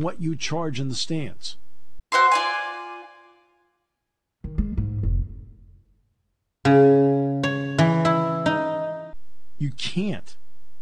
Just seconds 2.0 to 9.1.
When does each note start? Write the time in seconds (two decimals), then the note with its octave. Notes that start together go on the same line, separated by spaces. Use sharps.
2.12 F#4 C5 E5 C6
2.32 F4 D5 G#5
4.44 D#3
4.58 G#3
4.77 G#2
5.03 F1
6.65 C#3
7.43 C#5
7.78 E3
8.05 E4
8.46 D#4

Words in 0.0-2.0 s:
what you charge in the stands.